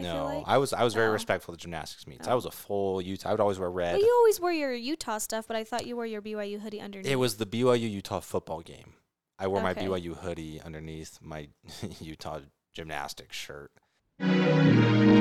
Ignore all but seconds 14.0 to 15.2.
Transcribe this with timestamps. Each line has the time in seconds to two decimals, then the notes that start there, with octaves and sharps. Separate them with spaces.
14.18 D#3 F#3 C#4 B4
14.64 A#2 G#3 D#4 A#4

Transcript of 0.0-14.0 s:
meet? No, I feel like. I was I was very Oh. respectful of gymnastics meets. Oh. I was a full Utah. I would always wear red. Well, you always wear your Utah stuff, but I thought you wore your BYU hoodie underneath. It was the BYU Utah football game. I wore Okay. my BYU hoodie underneath my Utah gymnastics shirt.